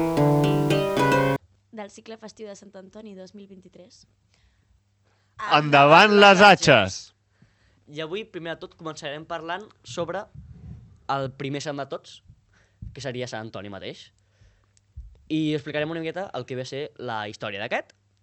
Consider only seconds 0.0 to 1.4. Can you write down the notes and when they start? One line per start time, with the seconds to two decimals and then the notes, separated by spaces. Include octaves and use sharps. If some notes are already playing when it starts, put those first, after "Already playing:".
Already playing: E3 A#4
0.17 D3
0.44 G3
0.70 G3 D#5
0.97 C#3 B4
1.12 C5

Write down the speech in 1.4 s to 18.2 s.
del cicle festiu de Sant Antoni 2023. Endavant les atxes! I avui, primer de tot, començarem parlant sobre el primer sant de tots, que seria Sant Antoni mateix. I explicarem una miqueta el que ve a ser la història d'aquest